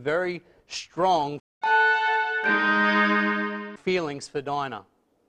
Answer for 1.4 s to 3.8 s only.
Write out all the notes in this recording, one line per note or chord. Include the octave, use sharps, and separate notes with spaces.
A4 F#5 A5
G#3 D#4 G6 D7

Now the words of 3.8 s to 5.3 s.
feelings for Dinah.